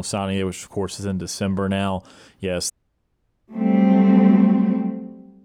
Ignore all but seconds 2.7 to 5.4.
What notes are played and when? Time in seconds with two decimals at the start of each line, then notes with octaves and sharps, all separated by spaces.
3.52 F#3 G3 A3 C4